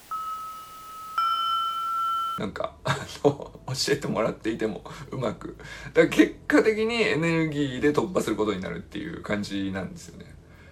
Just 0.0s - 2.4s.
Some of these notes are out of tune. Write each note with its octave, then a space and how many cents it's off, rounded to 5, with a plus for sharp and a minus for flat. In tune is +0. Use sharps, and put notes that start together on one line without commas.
E6 -40
E6 +35